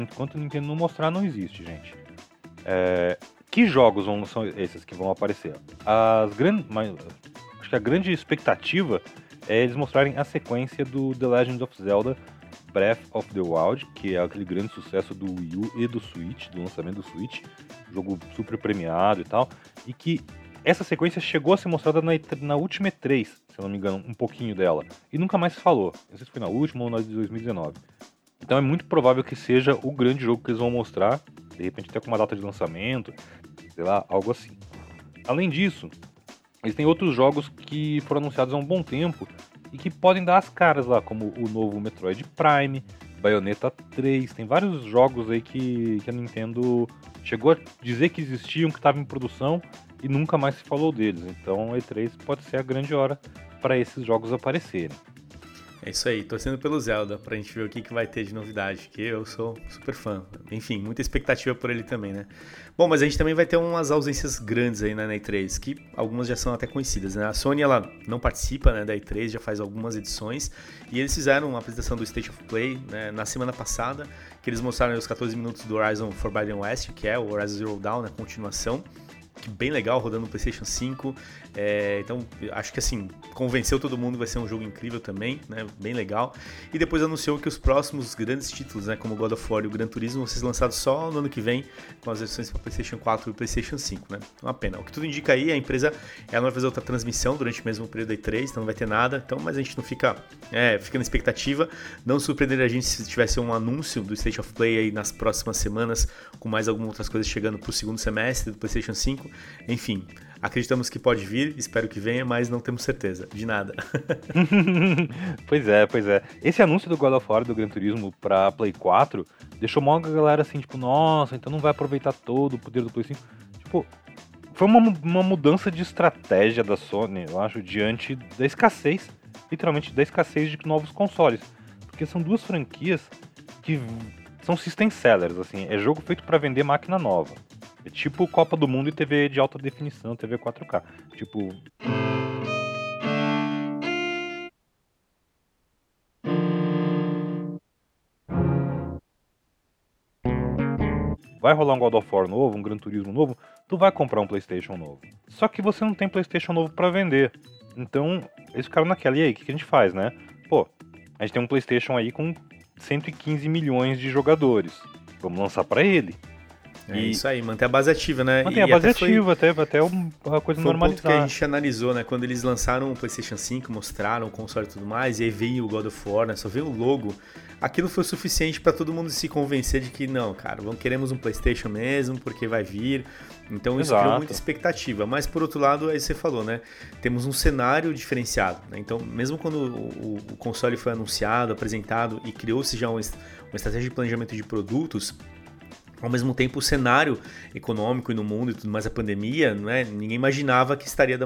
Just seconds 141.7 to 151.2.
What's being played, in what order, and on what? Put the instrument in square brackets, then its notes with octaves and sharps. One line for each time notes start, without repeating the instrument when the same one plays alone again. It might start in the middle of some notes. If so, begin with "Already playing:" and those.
[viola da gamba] A2 C3 A3
D#5
D3 A3 D4
F4
D3 D#3 F3
[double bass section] E2 C#3 F3
[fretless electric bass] C#2 B2
C#3 A#3
D#1 D#2 D3 G#3